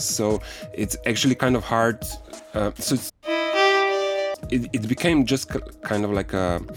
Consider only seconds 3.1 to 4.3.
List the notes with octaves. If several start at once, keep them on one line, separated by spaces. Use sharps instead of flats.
E4 D#5
G4
D5